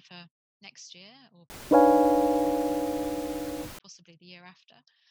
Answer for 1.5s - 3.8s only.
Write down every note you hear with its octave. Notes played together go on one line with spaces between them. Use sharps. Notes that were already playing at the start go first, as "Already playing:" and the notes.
D4 D#4 B4 C#5 F5 G#5